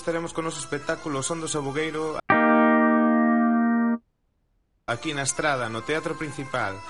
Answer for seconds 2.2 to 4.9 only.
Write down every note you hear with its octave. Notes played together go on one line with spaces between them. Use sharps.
A#3 D#4 G4